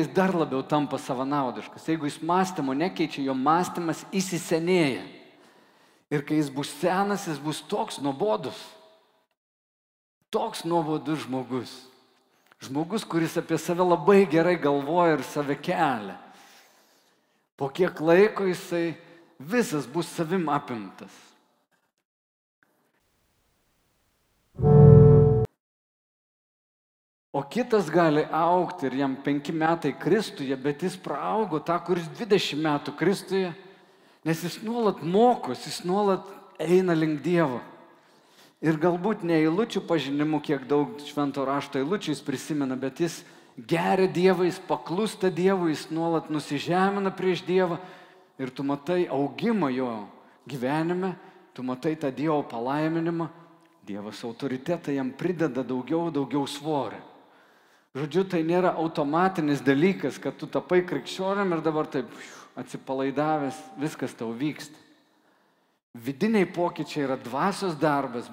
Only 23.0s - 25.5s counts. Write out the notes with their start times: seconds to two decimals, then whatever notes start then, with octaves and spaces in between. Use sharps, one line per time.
24.60 B1 G#2 D3 F#3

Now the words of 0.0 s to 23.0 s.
jis dar labiau tampa savanaudiškas. Jeigu jis mąstymo nekeičia, jo mąstymas įsisenėja. Ir kai jis bus senas, jis bus toks nuobodus. Toks nuobodus žmogus. Žmogus, kuris apie save labai gerai galvoja ir save kelia. Po kiek laiko jisai visas bus savim apimtas.